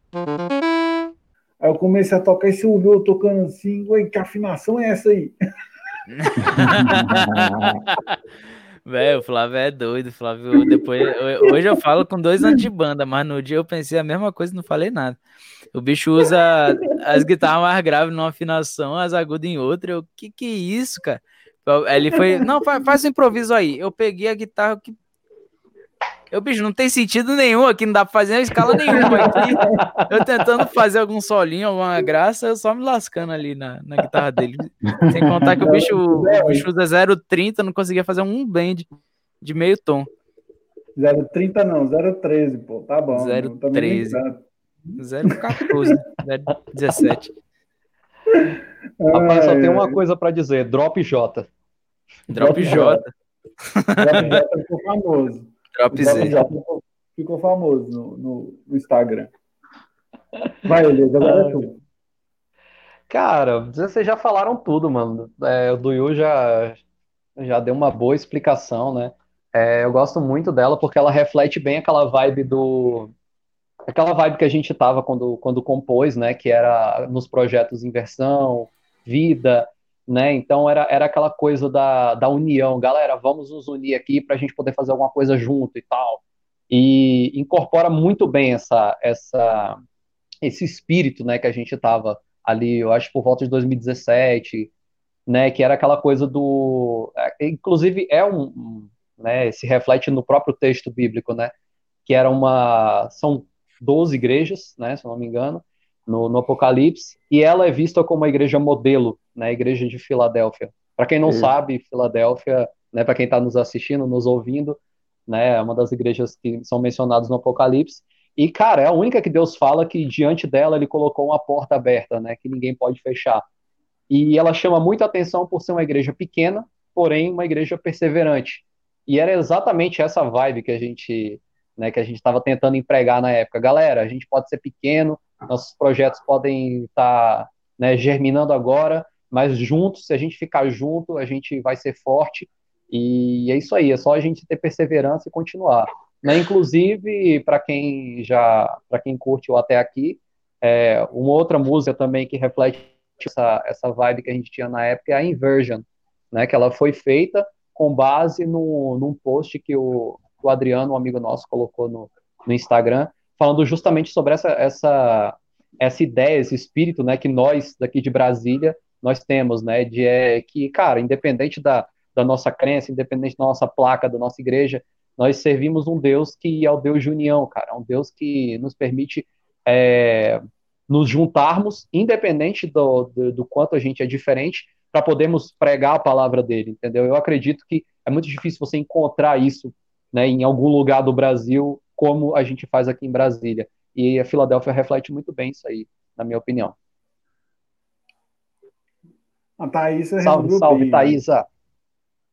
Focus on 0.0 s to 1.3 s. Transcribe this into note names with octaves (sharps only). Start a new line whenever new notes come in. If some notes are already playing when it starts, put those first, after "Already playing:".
F3
D3
F3
C#4
E4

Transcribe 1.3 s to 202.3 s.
Aí eu comecei a tocar e você ouviu tocando assim, ué, que afinação é essa aí? Velho, o Flávio é doido, Flávio. Depois, hoje eu falo com dois anos de banda, mas no dia eu pensei a mesma coisa e não falei nada. O bicho usa as guitarras mais graves numa afinação, as agudas em outra. Eu, que que é isso, cara? Ele foi, não, faz, faz um improviso aí. Eu peguei a guitarra que. Eu, bicho, não tem sentido nenhum aqui, não dá pra fazer escala nenhuma aqui. Eu tentando fazer algum solinho, alguma graça, eu só me lascando ali na, na guitarra dele. Sem contar que o bicho, o bicho usa 0,30, não conseguia fazer um bend de meio tom. 0,30 não, 0,13, pô, tá bom. 0,13. 0,14, 0,17. Rapaz, só tem uma coisa para dizer: Drop J. Drop J. ficou famoso. Drop Z. Ficou, ficou famoso no, no, no Instagram. Vai, Elias, agora é tu. Cara, vocês já falaram tudo, mano. É, o Duyu já, já deu uma boa explicação, né? É, eu gosto muito dela porque ela reflete bem aquela vibe do. Aquela vibe que a gente tava quando, quando compôs, né? Que era nos projetos Inversão, Vida, né? Então era, era aquela coisa da, da união. Galera, vamos nos unir aqui para a gente poder fazer alguma coisa junto e tal. E incorpora muito bem essa, essa, esse espírito, né? Que a gente tava ali, eu acho por volta de 2017, né? Que era aquela coisa do. É, inclusive, é um né, se reflete no próprio texto bíblico, né, que era uma, são 12 igrejas, né, se eu não me engano, no, no Apocalipse, e ela é vista como a igreja modelo, né, a igreja de Filadélfia. Para quem não Isso. sabe, Filadélfia, né, para quem está nos assistindo, nos ouvindo, né, é uma das igrejas que são mencionadas no Apocalipse, e, cara, é a única que Deus fala que diante dela ele colocou uma porta aberta, né, que ninguém pode fechar. E ela chama muita atenção por ser uma igreja pequena, porém uma igreja perseverante. E era exatamente essa vibe que a gente, né, que a gente estava tentando empregar na época. Galera, a gente pode ser pequeno, nossos projetos podem estar tá, né, germinando agora, mas juntos, se a gente ficar junto, a gente vai ser forte. E é isso aí, é só a gente ter perseverança e continuar. Né? Inclusive, para quem já, para quem curte o até aqui, é, uma outra música também que reflete essa, essa vibe que a gente tinha na época é a Inversion, né? Que ela foi feita com base no, num post que o, o Adriano, um amigo nosso, colocou no, no Instagram, falando justamente sobre essa, essa, essa ideia, esse espírito, né, que nós daqui de Brasília, nós temos, né, de é, que, cara, independente da, da nossa crença, independente da nossa placa, da nossa igreja, nós servimos um Deus que é o Deus de união, cara, um Deus que nos permite é, nos juntarmos, independente do, do, do quanto a gente é diferente, para podermos pregar a palavra dele, entendeu? Eu acredito que é muito difícil você encontrar isso né, em algum lugar do Brasil, como a gente faz aqui em Brasília. E a Filadélfia reflete muito bem isso aí, na minha opinião. A Thaísa salve, salve, bem, Thaísa.